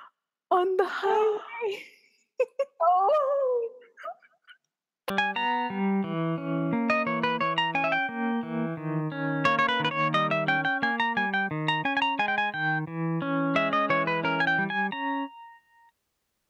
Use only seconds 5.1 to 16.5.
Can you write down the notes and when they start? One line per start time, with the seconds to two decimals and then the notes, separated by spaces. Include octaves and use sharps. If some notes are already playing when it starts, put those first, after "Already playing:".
Already playing: G3
5.18 G#5
5.36 B3 A#5
5.70 G3
6.04 E3
6.38 C#4
6.73 A#3
6.90 D#5
7.06 E3 C#5
7.23 B4
7.41 E3 C#5
7.58 A#5
7.75 C#4 G#5
7.84 E5
7.92 G5
8.09 A#3
8.43 E3
8.77 D#3
9.12 C#4
9.45 A#3 C#5
9.59 C#5
9.69 B4
9.80 D#3 B4
9.91 C#5
10.14 G3 D#5
10.31 E5
10.48 C#4 G5
10.65 G5
10.82 A#3 G#5
11.00 A#5
11.17 G3 G#5
11.34 G5
11.51 D#3
11.68 A#5
11.85 C#4 G#5
11.97 G#5
12.02 A#5
12.19 G#3 G#5
12.28 G5
12.38 G#5
12.54 D#3 G5
12.87 E3
13.22 C#4
13.55 G#3 E5
13.73 D#5
13.90 E3 C#5
14.07 B4
14.24 C#4 A#4
14.40 G#5
14.47 G5
14.58 G3
14.70 G#5
14.92 C#4 A#5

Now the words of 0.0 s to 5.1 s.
on the highway. oh.